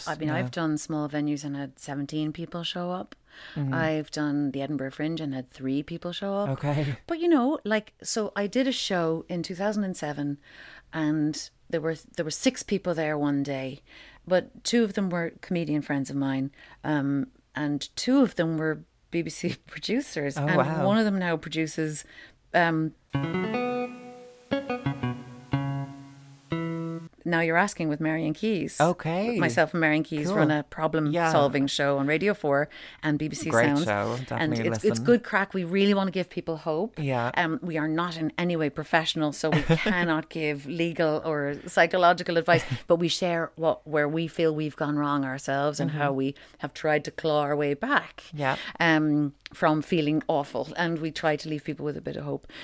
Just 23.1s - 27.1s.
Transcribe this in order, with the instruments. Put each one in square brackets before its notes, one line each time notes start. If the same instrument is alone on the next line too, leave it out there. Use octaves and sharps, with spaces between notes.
[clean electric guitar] C#3
E3
F#3
A3
B3
C#4
B3
C#3
B2
C#3
E3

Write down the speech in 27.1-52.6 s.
now you're asking with Marian Keyes. Okay. Myself and Marian Keyes Cool. run a problem Yeah. solving show on Radio 4 and BBC Great Sounds. show. and Definitely it's, it's listen. good crack. We really want to give people hope. Yeah. Um, we are not in any way professional, so we cannot give legal or psychological advice, but we share what where we feel we've gone wrong ourselves and how we have tried to claw our way back. Mm-hmm. Yeah. Um, from feeling awful, and we try to leave people with a bit of hope.